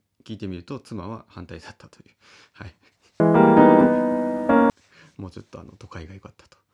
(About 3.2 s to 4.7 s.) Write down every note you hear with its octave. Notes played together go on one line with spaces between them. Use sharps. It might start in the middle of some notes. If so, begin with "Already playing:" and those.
Already playing: E3 G#3
G3 A#3
B3 D#4
B3 D#4
A#3 C#4